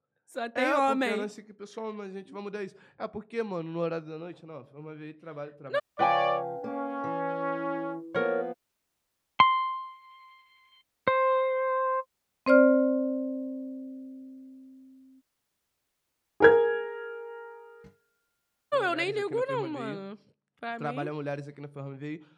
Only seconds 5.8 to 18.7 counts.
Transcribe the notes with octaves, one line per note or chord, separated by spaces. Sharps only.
C#3 F3 B4 C#5 D5 F5 G5 G#5
A#3 C#4
E3
F3 A#3 B3 A#4 C#5
C6
C5
C4 C5 D5 F6
G#4 A#4 G#6